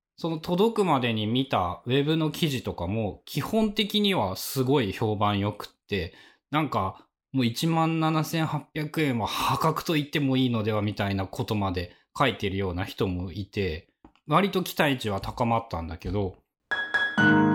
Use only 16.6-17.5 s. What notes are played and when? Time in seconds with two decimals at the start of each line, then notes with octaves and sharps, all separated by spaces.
16.71 G#6
16.94 G#6
17.18 G#2 D#3 A#3 F#6